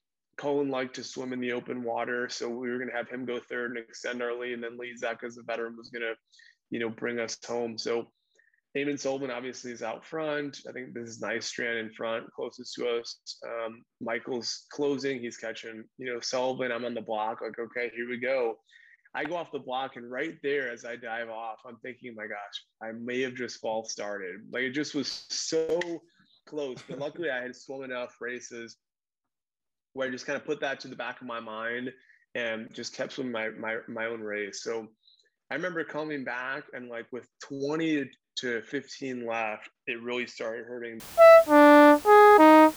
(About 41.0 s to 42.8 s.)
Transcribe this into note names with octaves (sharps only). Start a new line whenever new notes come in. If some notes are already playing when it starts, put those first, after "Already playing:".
E5
D4
G#4
D#4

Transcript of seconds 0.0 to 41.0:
Cullen liked to swim in the open water, so we were going to have him go third and extend our lead, and then Lezak as a veteran was going to, you know, bring us home. So Eamon Sullivan obviously is out front. I think this is Nystrand in front, closest to us. Um, Michael's closing. He's catching, you know, Sullivan. I'm on the block. Like, okay, here we go. I go off the block, and right there, as I dive off, I'm thinking, my gosh, I may have just false started. Like it just was so close. But luckily, I had swum enough races where I just kind of put that to the back of my mind and just kept swimming my, my, my own race. So I remember coming back and like with 20 to 15 left, it really started hurting.